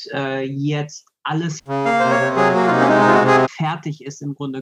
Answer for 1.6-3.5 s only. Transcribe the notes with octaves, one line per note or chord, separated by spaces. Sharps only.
C#3
A#3 F5
C3 C5
C#5
C3
F#3 G#4
A#3 F#4
F4
C3 D#4
C#4
G#3 D#4
D#4
C3 F4
F#4
C3 G#4